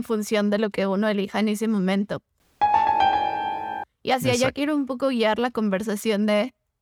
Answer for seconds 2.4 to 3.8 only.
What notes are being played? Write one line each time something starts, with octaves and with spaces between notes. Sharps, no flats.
G#5
A5
G#5
G5
G#5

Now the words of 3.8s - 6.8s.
Y hacia allá quiero un poco guiar la conversación de